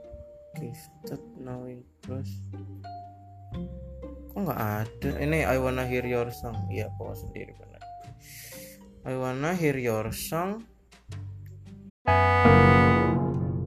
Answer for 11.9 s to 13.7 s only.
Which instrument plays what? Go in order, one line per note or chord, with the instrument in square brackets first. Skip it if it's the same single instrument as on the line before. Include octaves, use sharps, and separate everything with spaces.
[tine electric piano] F#2 E5 G#5 [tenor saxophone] B3
[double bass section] F#1 B2 F3 [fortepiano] A#3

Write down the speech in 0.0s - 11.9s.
gifted knowing plus kok nggak ada? Ini I wanna hear your song. Iya kok sendiri benar I wanna hear your song.